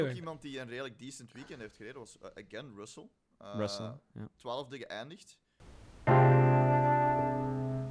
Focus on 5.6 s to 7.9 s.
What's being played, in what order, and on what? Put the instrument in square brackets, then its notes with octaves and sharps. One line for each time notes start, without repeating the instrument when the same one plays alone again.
[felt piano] C3 G#3 G#4 [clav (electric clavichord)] C4 F4 G4 [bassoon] D4